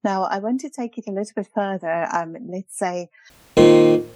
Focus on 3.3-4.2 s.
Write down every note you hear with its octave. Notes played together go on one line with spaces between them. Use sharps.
A#2 D#3 C4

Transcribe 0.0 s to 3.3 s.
Now I want to take it a little bit further. Um, let's say